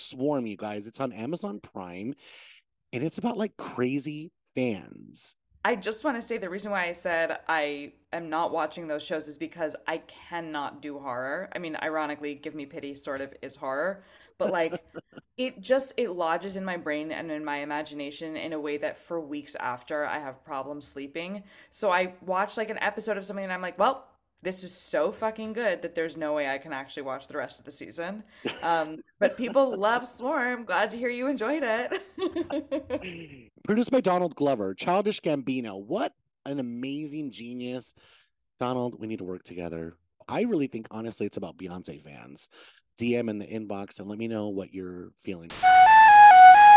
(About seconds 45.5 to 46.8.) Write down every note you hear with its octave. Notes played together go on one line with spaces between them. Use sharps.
F#5
A5
G#5
F#5
G#5